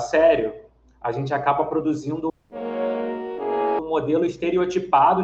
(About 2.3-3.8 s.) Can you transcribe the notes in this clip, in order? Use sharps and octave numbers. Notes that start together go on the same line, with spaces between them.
G#2 F#3 A#3 A#4 C#5
F#4 A#4
B2 A#3 C#4 E4 G#4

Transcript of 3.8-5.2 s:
um modelo estereotipado